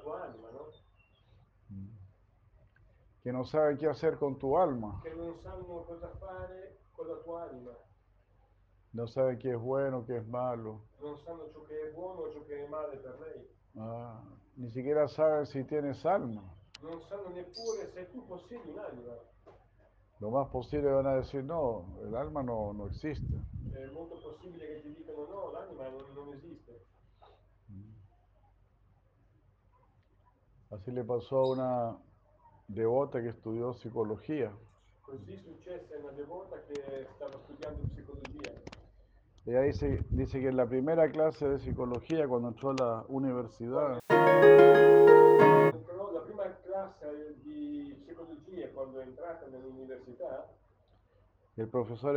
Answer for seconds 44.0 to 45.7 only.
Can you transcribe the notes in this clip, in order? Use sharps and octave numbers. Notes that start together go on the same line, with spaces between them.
D#3 C#4 F4 A#4
C#5
G#4
F4
G#4
A#4
D#3 C#4 F4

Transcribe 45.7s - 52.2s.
entrò la prima classe di psicologia, quando è entrata nell'università, el profesor